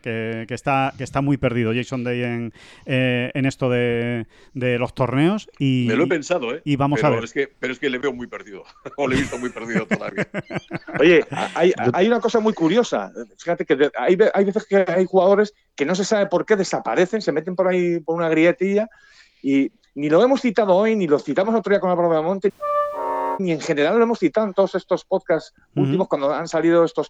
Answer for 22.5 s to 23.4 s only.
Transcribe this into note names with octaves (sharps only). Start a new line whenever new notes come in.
D5
C#4 F#4 A4 C5 D#5 A#5